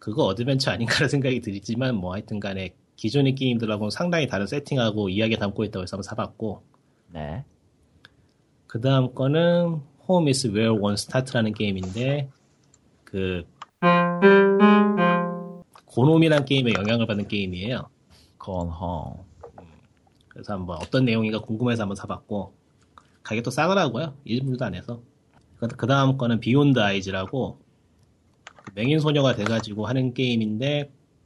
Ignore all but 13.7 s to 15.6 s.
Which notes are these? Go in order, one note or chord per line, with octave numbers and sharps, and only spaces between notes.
F3
G3
G#3
F3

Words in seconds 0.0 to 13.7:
그거 어드벤처 아닌가라는 생각이 들지만, 뭐 하여튼 간에, 기존의 게임들하고는 상당히 다른 세팅하고 이야기 담고 있다고 해서 한번 사봤고, 네. 그 다음 거는 Home is Where One Starts라는 게임인데 그